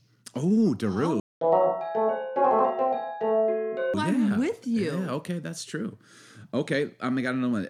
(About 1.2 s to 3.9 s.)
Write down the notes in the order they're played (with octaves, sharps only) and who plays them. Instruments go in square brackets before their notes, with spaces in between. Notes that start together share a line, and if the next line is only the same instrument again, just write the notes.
[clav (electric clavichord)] E3
[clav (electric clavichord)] F#3 [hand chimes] E5
[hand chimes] G#5
[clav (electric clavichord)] A3
[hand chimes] C5
[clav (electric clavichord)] C#4 [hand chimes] F#4
[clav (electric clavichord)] C4
A3
C4
[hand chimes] E5
[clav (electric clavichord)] C4
[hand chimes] G#5
[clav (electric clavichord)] A3 [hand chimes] E5
[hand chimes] F#4
C5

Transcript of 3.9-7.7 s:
Oh, I'm yeah. with you. Yeah, okay, that's true. Okay, I'm got another one.